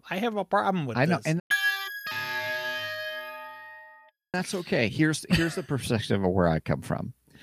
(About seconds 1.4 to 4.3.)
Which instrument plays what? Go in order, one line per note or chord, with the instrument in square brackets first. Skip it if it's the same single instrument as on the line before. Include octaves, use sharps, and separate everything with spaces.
[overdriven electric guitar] G4 [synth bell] G#6
[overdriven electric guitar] D#5 A5